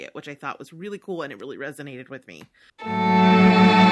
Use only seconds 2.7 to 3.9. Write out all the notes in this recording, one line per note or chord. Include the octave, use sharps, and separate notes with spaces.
G#2 F#3 A3 A4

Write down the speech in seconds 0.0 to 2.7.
it, which I thought was really cool and it really resonated with me.